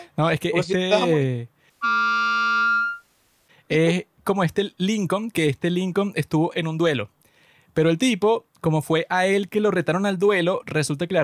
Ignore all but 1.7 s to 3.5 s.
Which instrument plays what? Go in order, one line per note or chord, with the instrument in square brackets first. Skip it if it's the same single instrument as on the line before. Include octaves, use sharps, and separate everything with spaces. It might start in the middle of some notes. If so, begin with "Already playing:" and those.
[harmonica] D6 F6